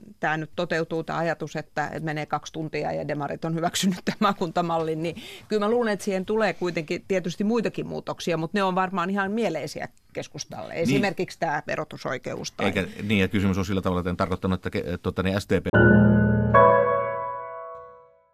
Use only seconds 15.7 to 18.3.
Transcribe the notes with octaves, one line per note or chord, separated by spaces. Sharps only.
D#1 F3 G#3 F6 F#6
B4 C#5 E5 B5 C#6 G#6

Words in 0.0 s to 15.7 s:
tämä nyt toteutuu tämä ajatus, että, että menee kaksi tuntia ja demarit on hyväksynyt tämän maakuntamallin, niin kyllä mä luulen, että siihen tulee kuitenkin tietysti muitakin muutoksia, mutta ne on varmaan ihan mieleisiä keskustalle. Esimerkiksi niin. tämä verotusoikeus. Tai... Eikä, niin, ja kysymys on sillä tavalla, että en tarkoittanut, että ke, tuota, niin SDP